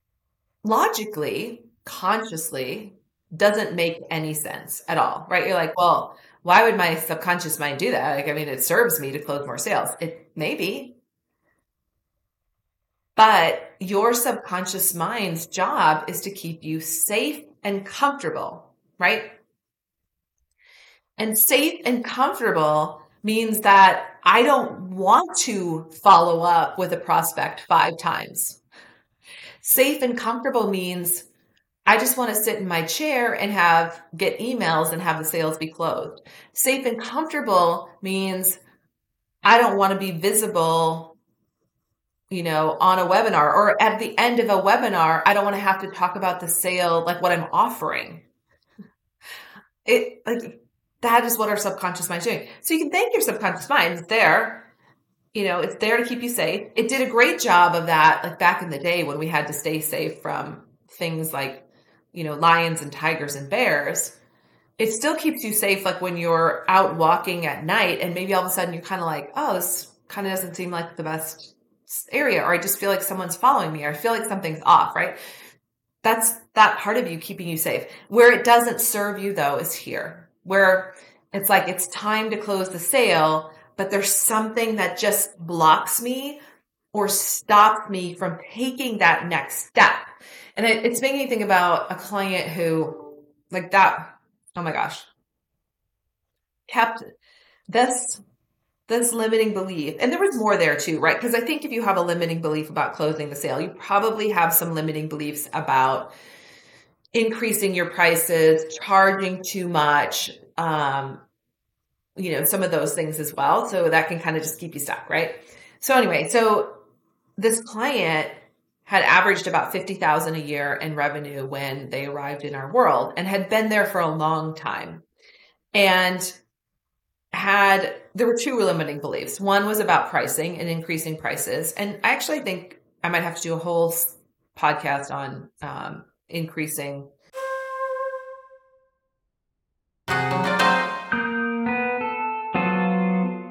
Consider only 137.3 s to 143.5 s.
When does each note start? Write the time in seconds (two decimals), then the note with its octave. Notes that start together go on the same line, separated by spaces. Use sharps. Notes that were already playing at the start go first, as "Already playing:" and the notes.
137.35 C5
140.08 C3 F#4 G#4 F#5
140.31 F#3
140.44 A#3 F4 D5
140.59 F#3 A3 C4 C5 D#5 F5
141.12 A#3 D#6 G6
141.66 B3 B4
142.01 A4
142.55 F#3 B3 F4 A4 C5